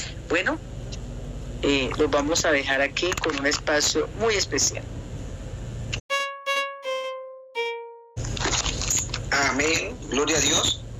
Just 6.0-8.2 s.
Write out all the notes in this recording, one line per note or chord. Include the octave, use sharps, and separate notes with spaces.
C#5
C#5
C5
A#4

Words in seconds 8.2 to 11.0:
Amén. Gloria a Dios.